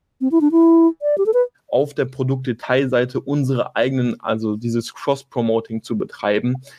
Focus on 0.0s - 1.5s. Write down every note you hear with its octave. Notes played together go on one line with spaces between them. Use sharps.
C4
E4
D4
E4
D5
G4
A4
B4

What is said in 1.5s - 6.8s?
auf der Produktdetailseite unsere eigenen, also dieses Cross-Promoting zu betreiben,